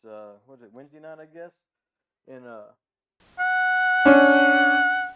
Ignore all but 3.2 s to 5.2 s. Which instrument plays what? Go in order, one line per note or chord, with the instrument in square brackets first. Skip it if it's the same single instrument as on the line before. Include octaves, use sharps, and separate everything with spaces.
[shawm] F#5
[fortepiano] C#4 D4